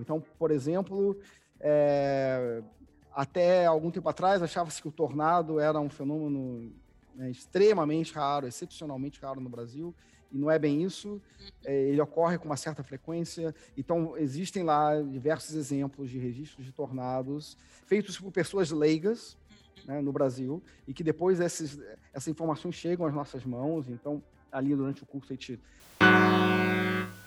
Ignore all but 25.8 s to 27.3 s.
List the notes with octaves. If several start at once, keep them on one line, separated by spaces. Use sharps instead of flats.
G#2 F#3 F#6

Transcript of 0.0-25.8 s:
Então, por exemplo, é, até algum tempo atrás achava-se que o tornado era um fenômeno né, extremamente raro, excepcionalmente raro no Brasil, e não é bem isso. É, ele ocorre com uma certa frequência. Então, existem lá diversos exemplos de registros de tornados feitos por pessoas leigas né, no Brasil e que depois esses, essas informações chegam às nossas mãos. Então, ali durante o curso a gente